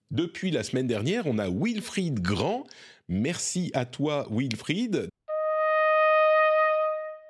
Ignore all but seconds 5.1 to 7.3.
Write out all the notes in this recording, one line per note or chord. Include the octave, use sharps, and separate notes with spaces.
D#5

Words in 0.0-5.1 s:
Depuis la semaine dernière, on a Wilfried Grand. Merci à toi, Wilfried.